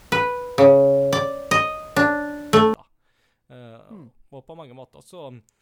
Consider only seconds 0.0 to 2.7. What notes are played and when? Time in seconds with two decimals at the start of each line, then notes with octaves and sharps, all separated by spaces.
0.12 B4
0.58 C#3
1.12 D5
1.51 D#5
1.96 D4
2.53 A3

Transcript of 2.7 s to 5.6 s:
da. Eh, Og på mange måter så